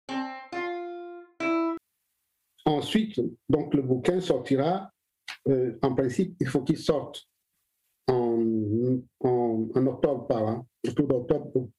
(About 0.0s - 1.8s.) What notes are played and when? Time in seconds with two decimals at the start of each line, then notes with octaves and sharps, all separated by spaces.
0.09 C4
0.52 F4
1.40 E4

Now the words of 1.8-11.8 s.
Ensuite, donc le bouquin sortira, euh, en principe, il faut qu'il sorte en, en, octobre par an, autour d'octobre